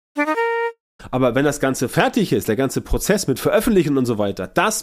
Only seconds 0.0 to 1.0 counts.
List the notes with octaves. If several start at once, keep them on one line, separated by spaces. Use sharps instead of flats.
D4
D#4
A#4